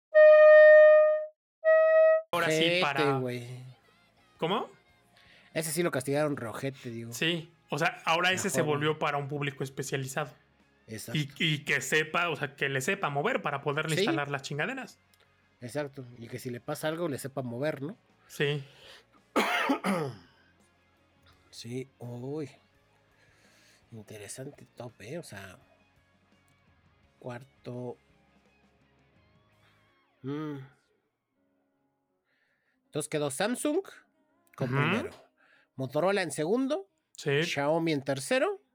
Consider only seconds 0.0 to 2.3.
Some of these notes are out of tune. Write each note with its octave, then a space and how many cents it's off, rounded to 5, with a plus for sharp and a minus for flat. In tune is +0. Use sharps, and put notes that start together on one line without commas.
D#5 -25
D#5 +40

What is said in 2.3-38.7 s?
ahora sí para. güey. ¿Cómo? Ese sí lo castigaron reojete, digo. Sí. O sea, ahora ese se volvió para un público especializado. Y, y que sepa, o sea, que le sepa mover para poderle Sí. instalar las chingaderas. Exacto. Y que si le pasa algo le sepa mover, ¿no? Sí. Sí, uy. Interesante tope, o sea. Cuarto. Mm. Entonces quedó Samsung con primero. Motorola en segundo. Sí. Xiaomi en tercero.